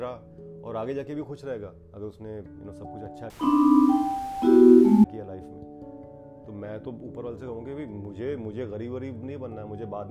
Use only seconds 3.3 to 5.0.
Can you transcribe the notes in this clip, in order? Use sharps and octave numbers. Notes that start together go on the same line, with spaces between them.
C4 D4 D#4 B5
G5
B3 E4 F#4 G4
G#3 A3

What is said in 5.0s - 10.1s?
किया लाइफ में। तो मैं तो ऊपर वाले से कहूँगी भी मुझे मुझे गरीब गरीब नहीं बनना है, मुझे बाद